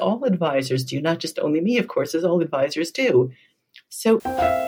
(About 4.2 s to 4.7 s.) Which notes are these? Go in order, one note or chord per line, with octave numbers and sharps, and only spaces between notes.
C4 G5
F5
E5